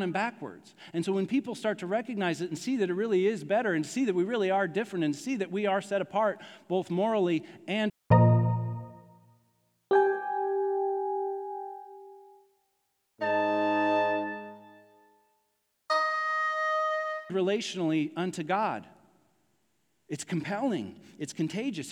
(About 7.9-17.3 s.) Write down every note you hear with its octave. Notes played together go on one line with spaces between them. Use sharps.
A#2 F3 D#5 A#5
G4 G5 G#5
G#2 D#4 A5
D#5